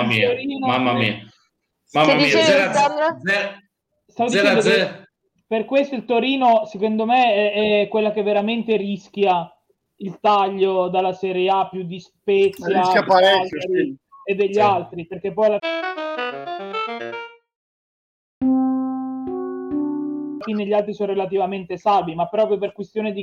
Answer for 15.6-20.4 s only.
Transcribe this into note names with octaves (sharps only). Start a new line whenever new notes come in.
E4
F#4
D#4
B3
C#3
F4
G3
A4
A#3
A#2
A#4
C4
F#4
D4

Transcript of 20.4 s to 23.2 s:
fine gli altri sono relativamente salvi, ma proprio per questione di